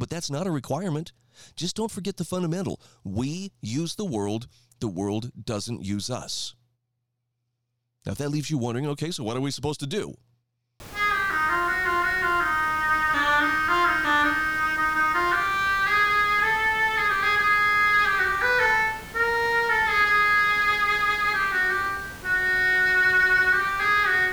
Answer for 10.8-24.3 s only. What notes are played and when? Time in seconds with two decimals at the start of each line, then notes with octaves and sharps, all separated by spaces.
10.95 G#4
11.12 G4
11.31 D#4
11.49 F4
11.68 F#4
11.86 F4
12.04 F#4
12.22 F4
12.40 D#4
13.14 D4
13.41 D#4
13.68 F4
13.86 D#4
14.04 D4
14.23 D#4
14.78 D#4
14.95 D#4
15.14 F4
15.32 G4
15.87 G#4
16.42 A4
16.97 G#4
17.10 G4
17.23 G#4
17.37 G#4
18.05 G4
18.19 F#4
18.24 G4
18.42 B4
18.60 A4
19.15 A#4
19.70 A4
19.88 G#4
20.06 G#4
21.34 G4
21.52 F#4
21.70 G4
22.25 F#4
23.53 G4
23.80 G#4
24.07 F#4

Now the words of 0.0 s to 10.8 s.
but that's not a requirement. Just don't forget the fundamental. We use the world, the world doesn't use us. Now, if that leaves you wondering, okay, so what are we supposed to do?